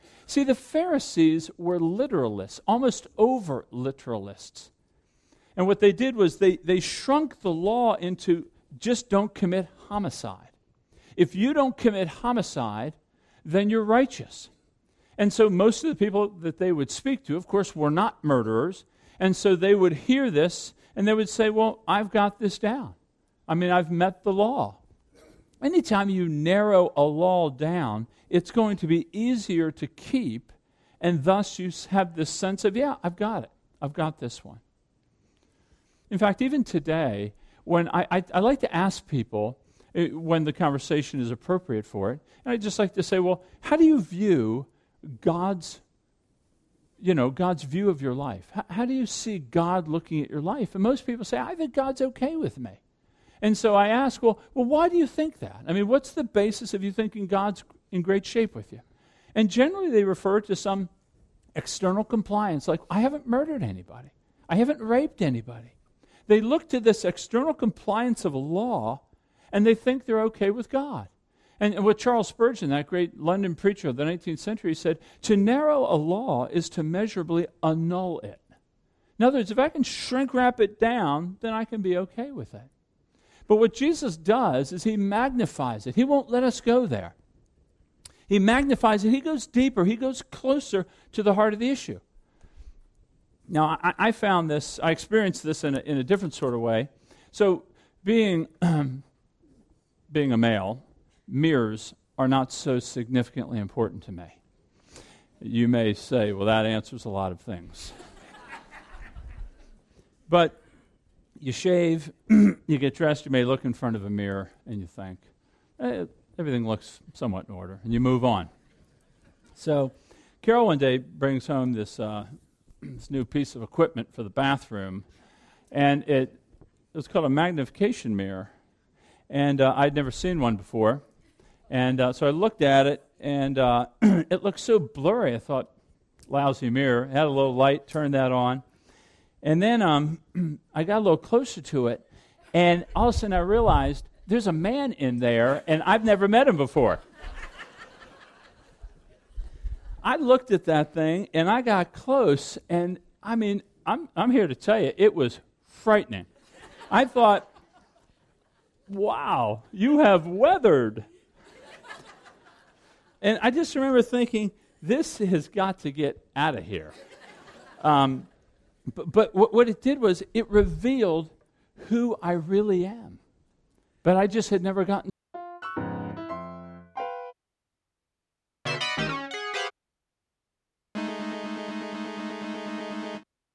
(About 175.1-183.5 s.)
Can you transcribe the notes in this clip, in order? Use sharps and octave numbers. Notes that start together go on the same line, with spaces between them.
F4
C#6 E6 F#6
F2 G#2 C#3 B3
E4
F2 E5 C6
B4 F5 G5 C6
B2 D3 E5 C6
D5 D#5 F#5 B5
A1 D#3 G4 D#5 E6
C#4
G#4 F#5
G4 G#4 B4 C5 F5 F#5
G#3 A3 D#4